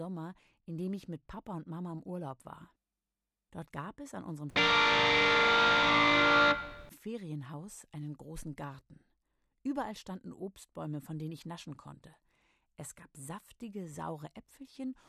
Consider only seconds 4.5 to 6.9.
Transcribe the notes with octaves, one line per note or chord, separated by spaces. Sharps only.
D4 A#4